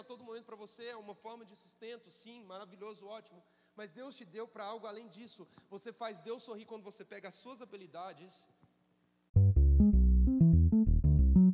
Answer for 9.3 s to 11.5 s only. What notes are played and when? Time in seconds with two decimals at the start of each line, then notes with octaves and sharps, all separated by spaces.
9.36 G2
9.56 C#2
9.80 G#3
9.93 B1
10.27 C4
10.40 E3
10.53 E2
10.72 A3
10.86 D#1
11.04 D2
11.18 C2
11.35 F#3